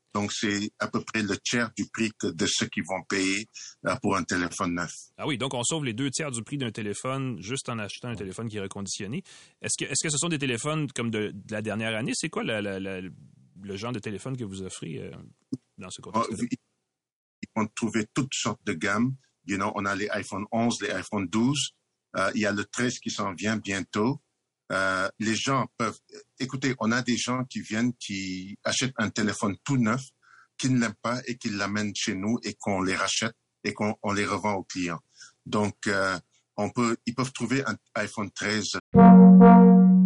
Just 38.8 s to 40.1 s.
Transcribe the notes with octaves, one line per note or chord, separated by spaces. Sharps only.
F#3 A#3
A#3